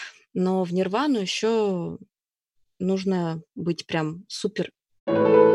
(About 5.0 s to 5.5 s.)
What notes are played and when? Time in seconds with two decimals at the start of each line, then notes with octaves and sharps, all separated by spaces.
5.07 A2 E3 G#3 C#5
5.15 B4
5.25 A4
5.34 B4